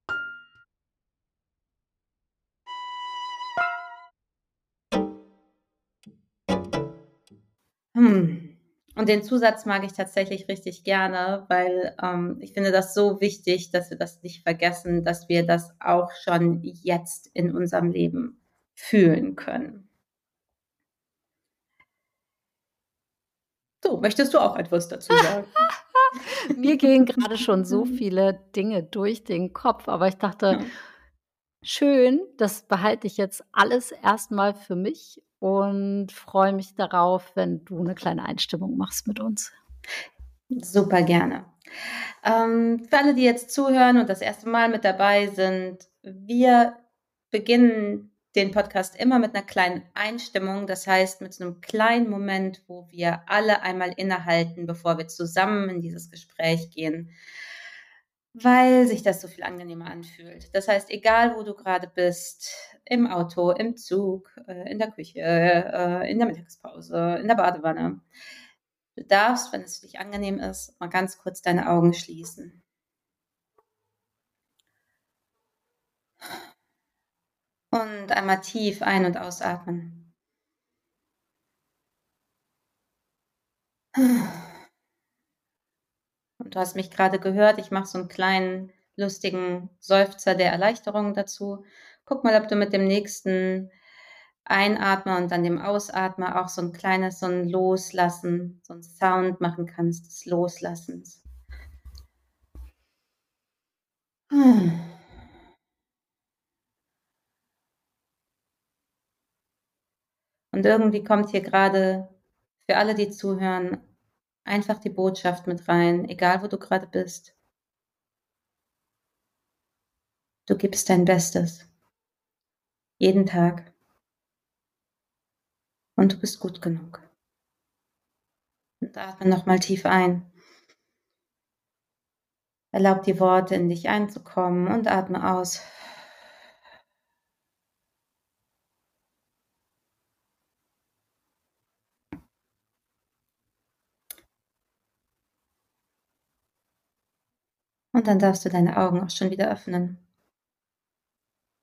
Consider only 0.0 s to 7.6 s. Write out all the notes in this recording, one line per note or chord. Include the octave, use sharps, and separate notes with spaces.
F6
B5
F5 E6
G3 D#4 A4 A#4 C5 D5
F#2 C#4 F4 G#4 B4 D5
C#3 E3 D4 A4 B4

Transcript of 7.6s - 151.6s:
Hm. Und den Zusatz mag ich tatsächlich richtig gerne, weil ähm, ich finde das so wichtig, dass wir das nicht vergessen, dass wir das auch schon jetzt in unserem Leben fühlen können. So, möchtest du auch etwas dazu sagen? Mir gehen gerade schon so viele Dinge durch den Kopf, aber ich dachte, ja. Schön, das behalte ich jetzt alles erstmal für mich und freue mich darauf, wenn du eine kleine Einstimmung machst mit uns. Super gerne. Ähm, für alle, die jetzt zuhören und das erste Mal mit dabei sind, wir beginnen den Podcast immer mit einer kleinen Einstimmung, das heißt mit einem kleinen Moment, wo wir alle einmal innehalten, bevor wir zusammen in dieses Gespräch gehen, weil sich das so viel angenehmer anfühlt. Das heißt, egal wo du gerade bist, im Auto, im Zug, äh, in der Küche, äh, in der Mittagspause, in der Badewanne, du darfst, wenn es für dich angenehm ist, mal ganz kurz deine Augen schließen. Und einmal tief ein- und ausatmen. Du hast mich gerade gehört, ich mache so einen kleinen lustigen Seufzer der Erleichterung dazu. Guck mal, ob du mit dem nächsten Einatmer und dann dem Ausatmer auch so ein kleines, so ein Loslassen, so ein Sound machen kannst des Loslassens. Hm. Und irgendwie kommt hier gerade für alle, die zuhören, einfach die Botschaft mit rein, egal wo du gerade bist. Du gibst dein Bestes. Jeden Tag. Und du bist gut genug. Und atme nochmal tief ein. Erlaub die Worte in dich einzukommen und atme aus. Und dann darfst du deine Augen auch schon wieder öffnen.